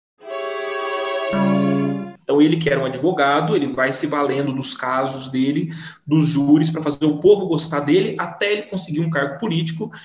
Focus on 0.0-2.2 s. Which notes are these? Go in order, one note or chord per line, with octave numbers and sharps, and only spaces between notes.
E4 G4 G#4 C#5
C#3 G3 F4